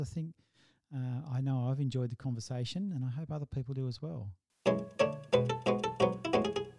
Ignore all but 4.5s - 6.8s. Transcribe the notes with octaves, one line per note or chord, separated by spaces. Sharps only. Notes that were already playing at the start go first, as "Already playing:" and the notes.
F#2 E3 G#3 C#5
D3 A3 D4 C#5
B2 G#3 B3 B4
A4
G#2 G#3 B3 F#4
A4
G#2 F#3 B3 F#4
E4
A2 G#3 B3 F#4
G#4
G#4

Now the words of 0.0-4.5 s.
I think uh, I know I've enjoyed the conversation, and I hope other people do as well.